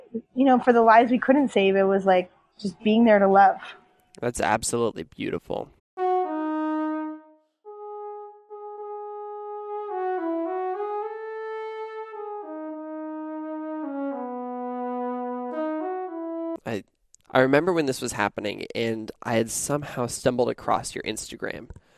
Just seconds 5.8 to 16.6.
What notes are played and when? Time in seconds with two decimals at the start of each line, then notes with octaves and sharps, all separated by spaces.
5.97 F#4
6.25 D#4
7.65 G#4
8.50 G#4
8.78 G#4
9.90 F#4
10.18 E4
10.46 F#4
10.74 G#4
11.02 A4
12.15 G#4
12.43 D#4
12.71 D#4
13.83 C#4
14.12 B3
15.52 D#4
15.81 F#4
16.08 E4